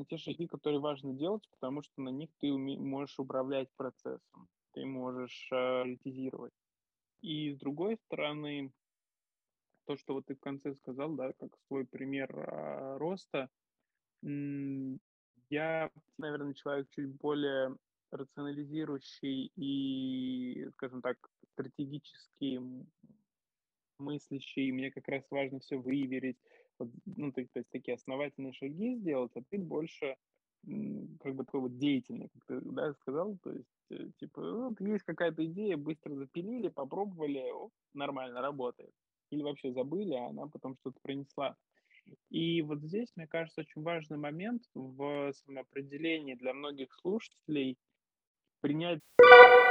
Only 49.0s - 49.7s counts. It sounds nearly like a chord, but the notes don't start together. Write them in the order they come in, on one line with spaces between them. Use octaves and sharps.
B4 D6 B5 F#5